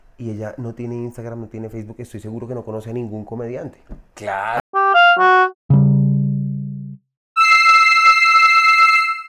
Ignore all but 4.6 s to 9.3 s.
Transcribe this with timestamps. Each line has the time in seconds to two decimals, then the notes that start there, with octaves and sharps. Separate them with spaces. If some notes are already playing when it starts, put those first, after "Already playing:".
4.74 G4
4.94 F5
5.19 F#4
5.70 C#3 G3
7.36 E6 C7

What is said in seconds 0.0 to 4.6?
Y ella no tiene Instagram, no tiene Facebook. Estoy seguro que no conoce a ningún comediante. Claro.